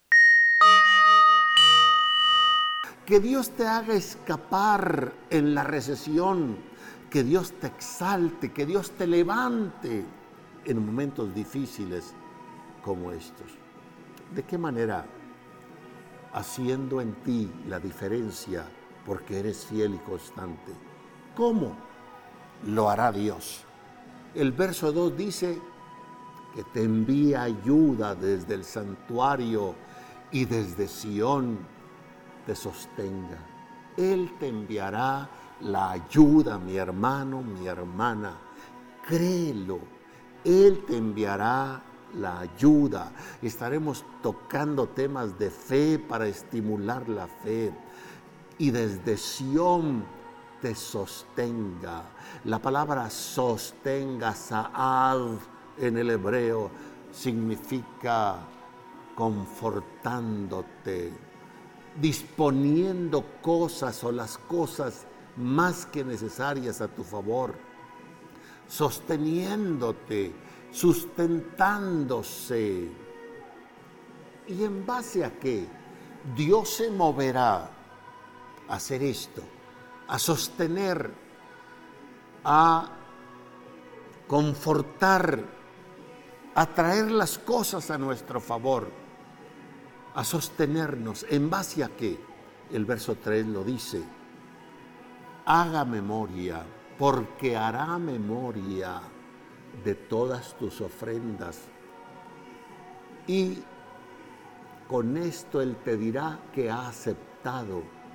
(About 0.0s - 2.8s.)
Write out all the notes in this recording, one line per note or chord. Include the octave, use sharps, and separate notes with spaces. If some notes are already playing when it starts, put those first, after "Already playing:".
A#6
D#6
F#7